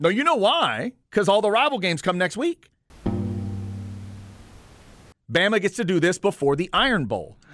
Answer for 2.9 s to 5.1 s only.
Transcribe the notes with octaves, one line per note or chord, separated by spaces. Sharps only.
G2 A#2